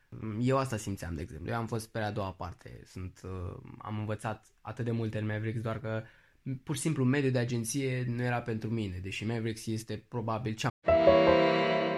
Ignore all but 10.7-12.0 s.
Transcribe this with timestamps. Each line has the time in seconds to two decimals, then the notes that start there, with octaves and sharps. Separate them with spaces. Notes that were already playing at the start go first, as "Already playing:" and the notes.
10.88 E3 G3 A#3 E4 E5
11.07 C#5
11.27 C5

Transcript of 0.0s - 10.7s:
Eu asta simțeam, de exemplu. Eu am fost pe a doua parte. Sunt, uh, am învățat atât de multe în Mavericks, doar că pur și simplu mediul de agenție nu era pentru mine, deși Mavericks este probabil cea